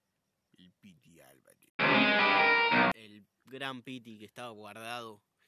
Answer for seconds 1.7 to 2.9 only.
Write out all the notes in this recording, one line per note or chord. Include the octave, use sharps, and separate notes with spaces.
C#2 C3
G#3
G4 B4
A#4
B1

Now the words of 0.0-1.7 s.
el Piti Álvarez.